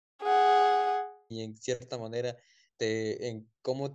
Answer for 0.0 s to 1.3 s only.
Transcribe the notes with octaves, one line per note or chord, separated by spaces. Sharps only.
G#4 F#5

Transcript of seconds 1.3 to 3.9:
y en cierta manera te, en cómo